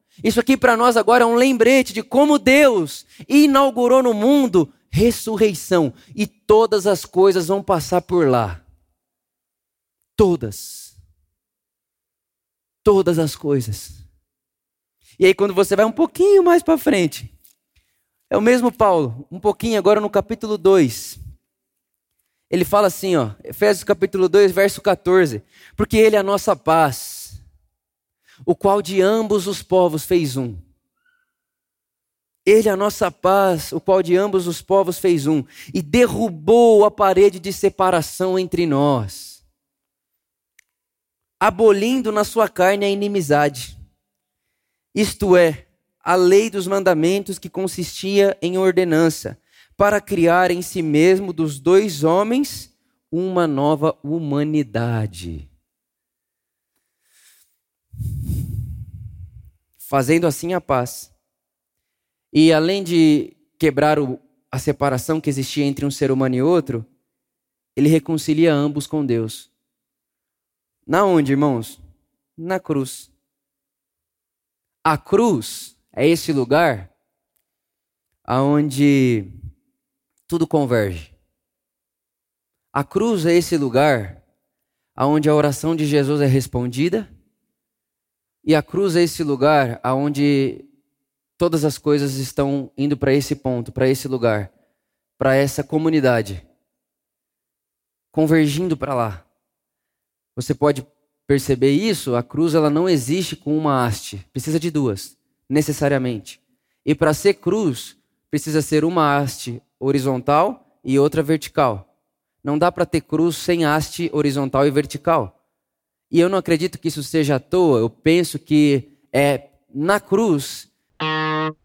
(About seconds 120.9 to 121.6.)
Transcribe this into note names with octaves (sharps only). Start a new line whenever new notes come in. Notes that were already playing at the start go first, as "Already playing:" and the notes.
D#3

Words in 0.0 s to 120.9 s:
Isso aqui para nós agora é um lembrete de como Deus inaugurou no mundo ressurreição e todas as coisas vão passar por lá. Todas. Todas as coisas. E aí quando você vai um pouquinho mais para frente, é o mesmo Paulo, um pouquinho agora no capítulo 2. Ele fala assim, ó, Efésios capítulo 2, verso 14, porque ele é a nossa paz o qual de ambos os povos fez um. Ele a nossa paz, o qual de ambos os povos fez um, e derrubou a parede de separação entre nós, abolindo na sua carne a inimizade. Isto é, a lei dos mandamentos que consistia em ordenança, para criar em si mesmo dos dois homens uma nova humanidade fazendo assim a paz. E além de quebrar o, a separação que existia entre um ser humano e outro, ele reconcilia ambos com Deus. Na onde, irmãos? Na cruz. A cruz é esse lugar aonde tudo converge. A cruz é esse lugar aonde a oração de Jesus é respondida e a cruz é esse lugar aonde todas as coisas estão indo para esse ponto, para esse lugar, para essa comunidade, convergindo para lá. Você pode perceber isso? A cruz ela não existe com uma haste, precisa de duas, necessariamente. E para ser cruz, precisa ser uma haste horizontal e outra vertical. Não dá para ter cruz sem haste horizontal e vertical. E eu não acredito que isso seja à toa, eu penso que é na cruz